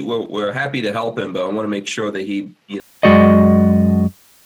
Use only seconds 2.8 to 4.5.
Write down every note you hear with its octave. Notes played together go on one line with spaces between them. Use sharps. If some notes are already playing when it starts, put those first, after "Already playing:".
F#2 G#3 F#4 D5 D#5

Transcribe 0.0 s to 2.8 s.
we're, we're happy to help him, but I want to make sure that he you